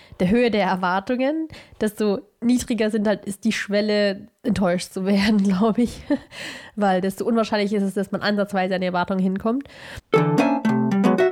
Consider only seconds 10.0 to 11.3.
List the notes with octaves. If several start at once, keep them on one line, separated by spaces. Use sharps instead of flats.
D3 E3 A4
A#3 C#4 D4 C5 E5 G#5
C3 A3
G3
F#3 G#3 B3
F#4 E5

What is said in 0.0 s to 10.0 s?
der Höhe der Erwartungen. Desto niedriger sind halt, ist die Schwelle, enttäuscht zu werden, glaube ich. Weil desto unwahrscheinlich ist es, dass man ansatzweise an die Erwartung hinkommt.